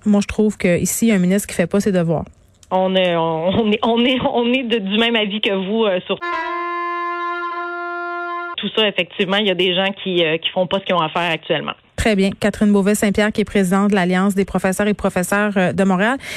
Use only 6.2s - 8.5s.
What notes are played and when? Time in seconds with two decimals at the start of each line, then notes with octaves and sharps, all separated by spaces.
6.22 F4
6.32 E4
6.42 F4
7.51 F4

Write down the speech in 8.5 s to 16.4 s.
tout ça. Effectivement, il y a des gens qui, euh, qui font pas ce qu'ils ont à faire actuellement. Très bien. Catherine Beauvais-Saint-Pierre, qui est présidente de l'Alliance des professeurs et professeurs euh, de Montréal.